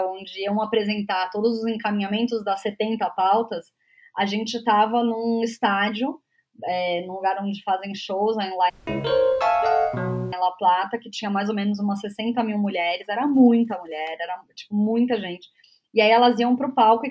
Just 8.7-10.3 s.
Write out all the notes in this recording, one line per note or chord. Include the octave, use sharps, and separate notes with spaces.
C#2 E4
A#4 C5 C#5
E5 F5 G#5 A5 C#6 E6
A4 D#5 F5 F#5
B2 F#3